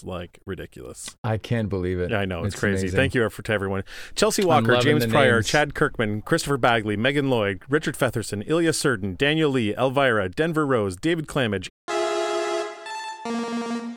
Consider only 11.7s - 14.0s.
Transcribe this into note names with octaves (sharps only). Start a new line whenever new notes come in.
F4 G#4 E5
A5
A#3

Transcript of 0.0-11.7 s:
like ridiculous. I can't believe it. Yeah, I know it's, It's crazy. amazing. Thank you for to everyone. Chelsea Walker, James Pryor, names. Chad Kirkman, Christopher Bagley, Megan Lloyd, Richard Featherson, Ilya Surden, Daniel Lee, Elvira, Denver Rose, David Clamage,